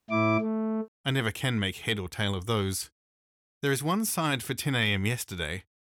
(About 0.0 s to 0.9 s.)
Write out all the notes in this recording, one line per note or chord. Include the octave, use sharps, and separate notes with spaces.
A2 E4 D6
A3